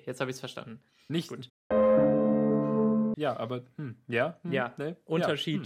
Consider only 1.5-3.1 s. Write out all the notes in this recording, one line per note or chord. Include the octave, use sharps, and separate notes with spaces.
A3 C5 D#5
D3
A3
A3
A3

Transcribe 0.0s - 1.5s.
Jetzt habe ich es verstanden. Nicht, Gut.